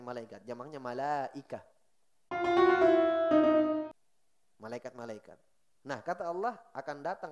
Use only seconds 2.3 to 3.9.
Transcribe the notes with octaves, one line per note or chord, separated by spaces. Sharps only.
F4
F4
F#4
F4
E4
D#4
D#4